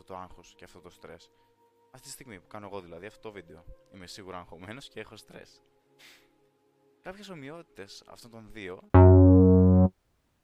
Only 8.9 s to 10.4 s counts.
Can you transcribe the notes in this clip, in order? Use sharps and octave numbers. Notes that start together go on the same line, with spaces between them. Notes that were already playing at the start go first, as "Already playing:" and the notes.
F#2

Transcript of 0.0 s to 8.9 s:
το άγχος και αυτό το στρες. Αυτή τη στιγμή που κάνω εγώ δηλαδή αυτό το βίντεο. Είμαι σίγουρα αγχωμένος και έχω στρες. Κάποιες ομοιότητες αυτών των δύο